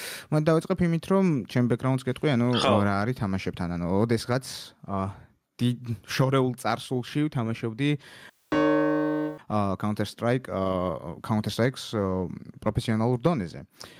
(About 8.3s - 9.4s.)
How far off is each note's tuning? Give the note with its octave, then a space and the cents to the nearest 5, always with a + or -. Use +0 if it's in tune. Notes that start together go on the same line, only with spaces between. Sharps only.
D#3 -40 C#5 +0